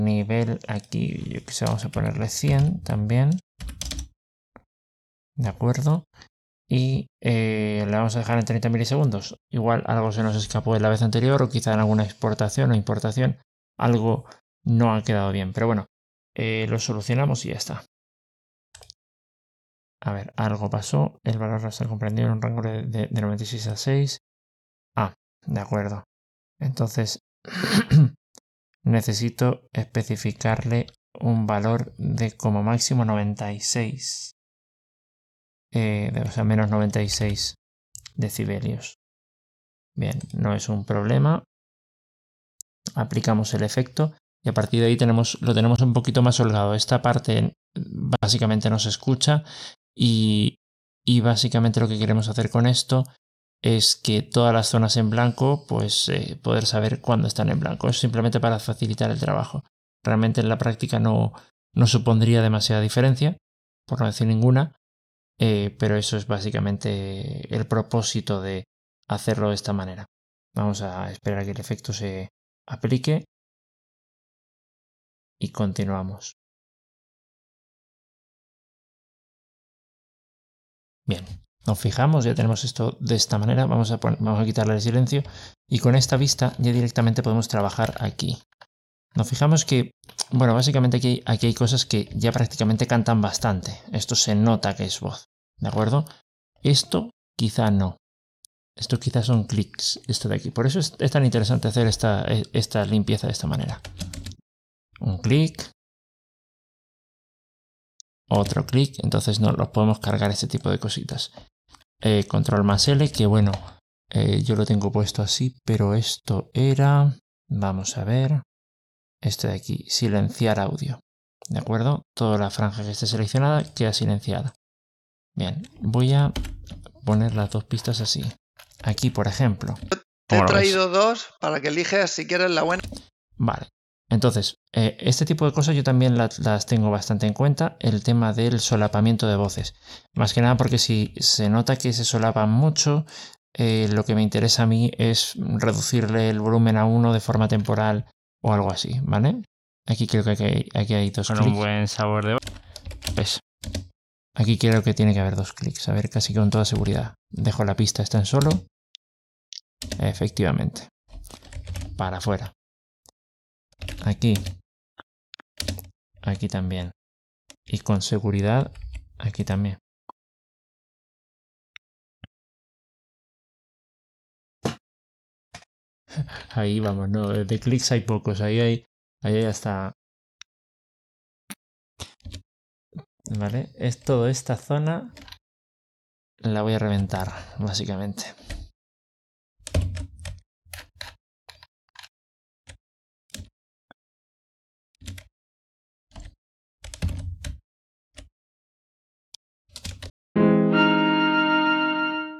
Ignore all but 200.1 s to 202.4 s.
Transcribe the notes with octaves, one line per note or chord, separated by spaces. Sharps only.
E3 G#3 C4
D#4 F6